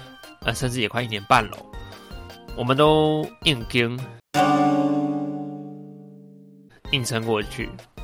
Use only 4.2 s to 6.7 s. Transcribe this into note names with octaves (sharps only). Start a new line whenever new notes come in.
D3 G3 G#3 C#4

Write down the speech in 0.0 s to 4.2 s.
呃，甚至也快一年半了。我们都硬跟